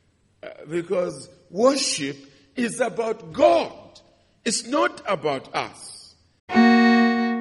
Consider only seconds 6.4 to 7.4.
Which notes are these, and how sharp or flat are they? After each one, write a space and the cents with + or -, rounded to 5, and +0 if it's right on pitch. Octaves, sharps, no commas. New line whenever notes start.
A#3 +0 F#4 +0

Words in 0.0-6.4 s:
Uh, because worship is about God. It's not about us.